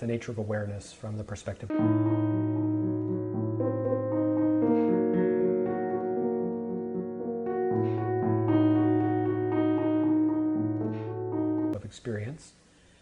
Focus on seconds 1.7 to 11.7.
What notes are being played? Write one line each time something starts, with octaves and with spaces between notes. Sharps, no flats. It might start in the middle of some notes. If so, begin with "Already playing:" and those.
Already playing: D#4
A2
D#4
F#3
D#4
F#3
F#3
A2
C4
C4
D#4
D#4
A#3
F#3
F#3
F#3
F#4
F#4
A#3
F#3
F#3
F#3
A#3
F#4
A2
F#4
A2
D#4
F#4
F#4
F#4
D#4
D#4
D#4
D#4
A2
A3
F#4
D#4
D#4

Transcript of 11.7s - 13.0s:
of experience.